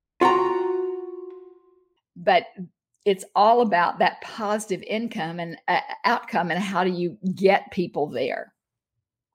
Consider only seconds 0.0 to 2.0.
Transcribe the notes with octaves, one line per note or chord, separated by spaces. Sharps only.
F4 F#4 G5 A#5